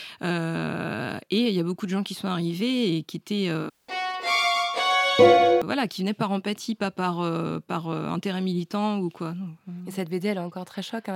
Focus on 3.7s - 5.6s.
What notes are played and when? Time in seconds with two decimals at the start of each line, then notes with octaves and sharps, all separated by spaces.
3.91 F#4
4.24 F5 C#6 D6
4.75 C#5 F#5 C#6
5.19 F4 B4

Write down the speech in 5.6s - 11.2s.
voilà qui venaient par empathie pas par euh, par intérêt militant ou quoi et cette BD elle est encore très choc hein.